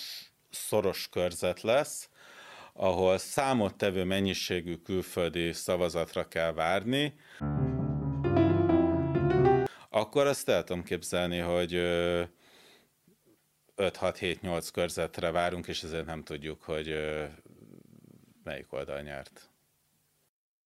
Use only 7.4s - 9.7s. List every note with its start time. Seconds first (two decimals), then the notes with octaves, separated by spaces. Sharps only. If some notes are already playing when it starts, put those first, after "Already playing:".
Already playing: D2
7.57 C3
7.79 D2
8.01 C#3
8.24 G2 F4
8.36 E4
8.47 E3 F4
8.69 F2 E4
8.92 C#3
9.15 D2 F4
9.30 F#4
9.37 C3
9.45 G4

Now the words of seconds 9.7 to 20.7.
akkor azt el tudom képzelni, hogy 5-6-7-8 körzetre várunk, és ezért nem tudjuk, hogy melyik oldal nyert.